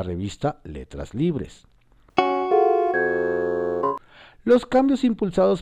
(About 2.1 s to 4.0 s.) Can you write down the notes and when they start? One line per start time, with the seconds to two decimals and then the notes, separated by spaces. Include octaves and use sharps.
2.18 C#4 F#4
2.51 F4 G#4 A4 F#5
2.94 F2 G6 G#6
3.83 C#3 B5 C6